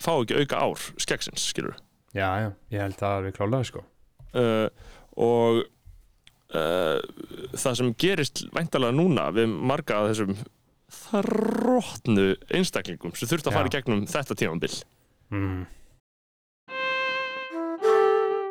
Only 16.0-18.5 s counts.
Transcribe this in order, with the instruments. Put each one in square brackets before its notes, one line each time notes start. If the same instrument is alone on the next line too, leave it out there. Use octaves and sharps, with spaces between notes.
[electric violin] C5
[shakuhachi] E4
[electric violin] G4 [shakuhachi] A4